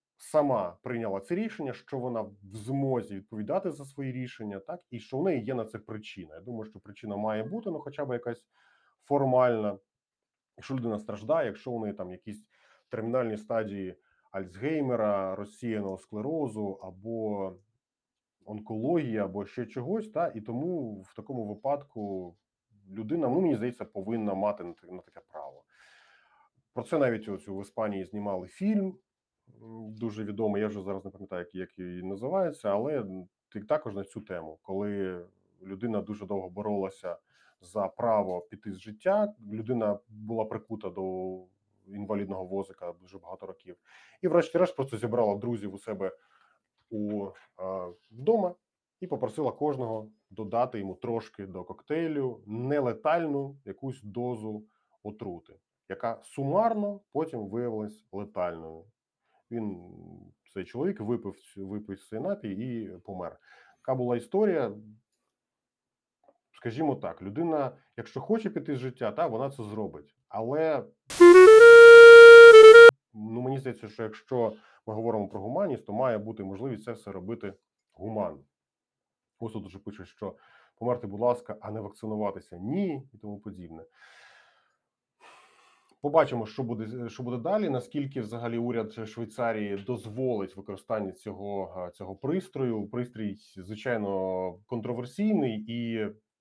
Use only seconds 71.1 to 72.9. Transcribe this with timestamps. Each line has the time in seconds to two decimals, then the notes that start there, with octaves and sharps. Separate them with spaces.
71.21 F4
71.34 F#4
71.47 A4
71.60 A#4
72.53 A4
72.63 A4
72.74 A#4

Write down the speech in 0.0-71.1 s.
сама прийняла це рішення, що вона в змозі відповідати за свої рішення, так і що в неї є на це причина. Я думаю, що причина має бути, ну хоча б якась формальна. Якщо людина страждає, якщо у неї там якісь термінальні стадії Альцгеймера, розсіяного склерозу або онкології, або ще чогось, та і тому в такому випадку людина, ну мені здається, повинна мати на таке- право. Про це навіть ось в Іспанії знімали фільм дуже відомий. Я вже зараз не пам'ятаю, як, він називається, але також на цю тему, коли людина дуже довго боролася за право піти з життя. Людина була прикута до інвалідного возика дуже багато років, і врешті-решт просто зібрала друзів у себе у вдома і попросила кожного додати йому трошки до коктейлю нелетальну якусь дозу отрути, яка сумарно потім виявилась летальною. Він цей чоловік випив випив цей напій і помер. Така була історія. Скажімо так, людина, якщо хоче піти з життя, та вона це зробить. Але